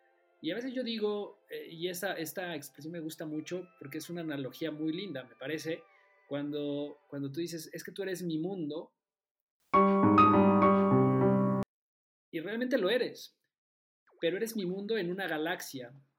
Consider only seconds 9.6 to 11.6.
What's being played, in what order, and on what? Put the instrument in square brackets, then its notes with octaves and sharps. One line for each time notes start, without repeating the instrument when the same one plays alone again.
[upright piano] G3 C#6
G#2
D#6
G3
G3 C#6
C3
G3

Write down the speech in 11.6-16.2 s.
y realmente lo eres, pero eres mi mundo en una galaxia,